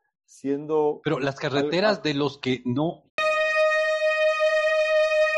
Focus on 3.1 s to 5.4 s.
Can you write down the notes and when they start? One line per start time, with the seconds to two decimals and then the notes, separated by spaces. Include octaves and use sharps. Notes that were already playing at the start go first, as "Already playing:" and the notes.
3.18 D#5